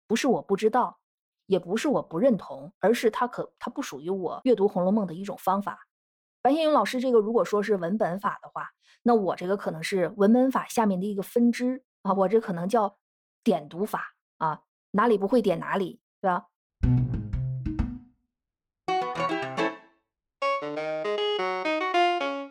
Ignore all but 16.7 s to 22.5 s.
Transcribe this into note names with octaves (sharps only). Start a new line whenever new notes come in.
B2
A#1
G#2
C3
D#4
B3
F#4
B3
E2 B2 C#5
E4 G4
C3
A3 C4 C#4 E4 A4
C#5
D3
D#3
G#3
G#4
F#3
D#4
F#4
F4
C#4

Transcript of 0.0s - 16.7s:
不是我不知道，也不是我不认同，而是它可它不属于我阅读《红楼梦》的一种方法。白先勇老师这个如果说是文本法的话，那我这个可能是文本法下面的一个分支啊，我这可能叫点读法啊，哪里不会点哪里，对吧？